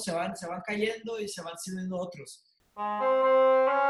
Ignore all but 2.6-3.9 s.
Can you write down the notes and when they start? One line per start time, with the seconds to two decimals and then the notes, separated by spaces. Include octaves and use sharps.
2.77 G#3
3.00 C4
3.23 C4
3.68 C#4